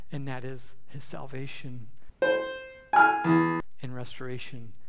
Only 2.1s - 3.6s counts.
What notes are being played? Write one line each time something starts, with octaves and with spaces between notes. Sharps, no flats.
C5
G#5 F6
E2